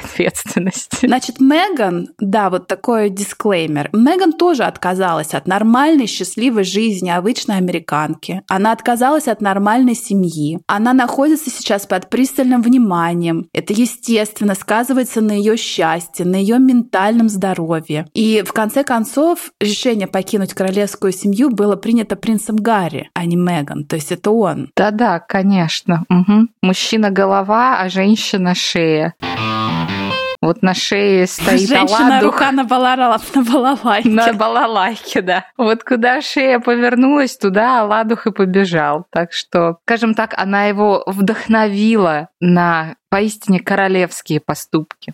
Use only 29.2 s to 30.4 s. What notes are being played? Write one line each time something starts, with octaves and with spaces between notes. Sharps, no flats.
F2
A2
E2
G2
C5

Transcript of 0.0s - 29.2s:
ответственности. Значит, Меган, да, вот такой дисклеймер. Меган тоже отказалась от нормальной, счастливой жизни обычной американки. Она отказалась от нормальной семьи. Она находится сейчас под пристальным вниманием. Это, естественно, сказывается на ее счастье, на ее ментальном здоровье. И в конце концов решение покинуть королевскую семью было принято принцем Гарри, а не Меган. То есть это он. Да-да, конечно. Мгм. Мужчина голова, а женщина шея.